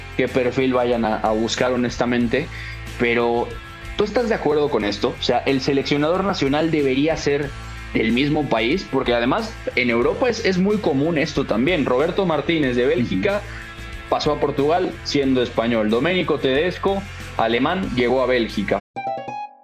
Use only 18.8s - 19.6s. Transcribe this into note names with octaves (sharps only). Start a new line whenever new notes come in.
G5
E5
C#5
G#5